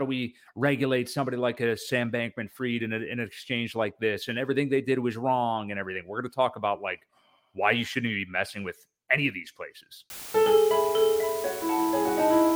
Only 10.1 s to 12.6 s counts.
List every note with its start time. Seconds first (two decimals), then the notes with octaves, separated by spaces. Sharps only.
10.34 A4
10.46 G#4 A4
10.71 G#4 E5 B5
10.95 G#4 A4
11.20 E5 B5
11.44 F#4 C#5
11.61 E4
11.69 F#5 A5
11.78 E4
11.93 G#4 C#5
12.05 F#4
12.17 D#4 F#5 A5
12.30 E4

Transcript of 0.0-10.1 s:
we regulate somebody like a Sam Bankman Fried in, a, in an exchange like this and everything they did was wrong and everything. We're going to talk about like why you shouldn't be messing with any of these places.